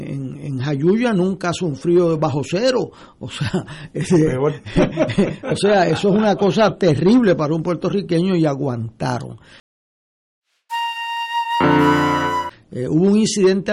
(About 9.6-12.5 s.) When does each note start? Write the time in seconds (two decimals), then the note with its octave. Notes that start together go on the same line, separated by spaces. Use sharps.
10.71 A#5
11.60 F2 D3
11.79 B5